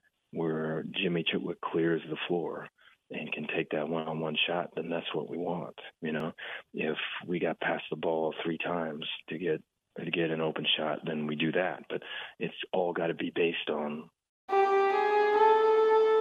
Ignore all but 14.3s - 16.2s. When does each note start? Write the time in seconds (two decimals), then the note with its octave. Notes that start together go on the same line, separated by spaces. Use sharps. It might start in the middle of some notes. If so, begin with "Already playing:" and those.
14.49 G4
14.92 G#4
15.36 A4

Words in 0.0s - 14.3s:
where Jimmy Chitwood clears the floor and can take that one-on-one shot, then that's what we want. You know, if we got past the ball three times to get to get an open shot, then we do that. But it's all got to be based on